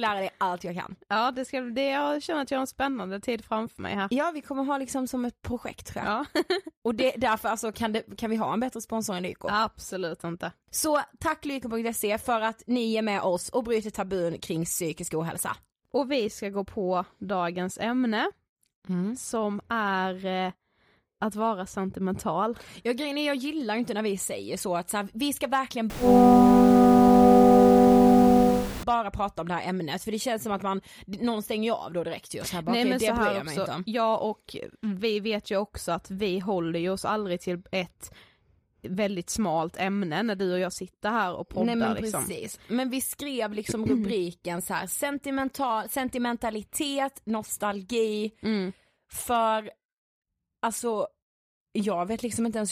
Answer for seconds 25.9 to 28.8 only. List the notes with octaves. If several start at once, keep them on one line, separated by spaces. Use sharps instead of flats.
G3 B3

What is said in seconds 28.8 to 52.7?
bara prata om det här ämnet för det känns som att man, någon stänger ju av då direkt ju. Så här, bara, Nej men det så bryr här jag mig inte också, om. ja och vi vet ju också att vi håller ju oss aldrig till ett väldigt smalt ämne när du och jag sitter här och poddar Nej men liksom. precis. Men vi skrev liksom rubriken så här sentimental, sentimentalitet, nostalgi. Mm. För alltså jag vet liksom inte ens